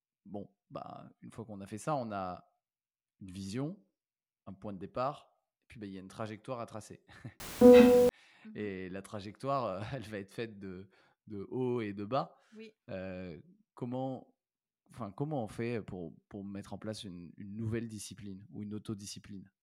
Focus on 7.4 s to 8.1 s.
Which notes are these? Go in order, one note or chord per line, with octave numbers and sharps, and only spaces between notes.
B3
B3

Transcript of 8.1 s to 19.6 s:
Mmh et la trajectoire, elle va être faite de, de haut et de bas. Oui. comment enfin, comment on fait pour, pour mettre en place une, nouvelle discipline ou une autodiscipline?